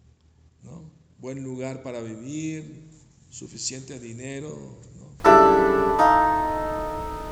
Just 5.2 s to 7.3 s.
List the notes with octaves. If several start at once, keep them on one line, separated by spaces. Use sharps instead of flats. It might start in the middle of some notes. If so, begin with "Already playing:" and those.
F#2 C#3 G3 D4 E4 A4
D#4 F4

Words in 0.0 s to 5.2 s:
¿no? buen lugar para vivir, suficiente dinero ¿no?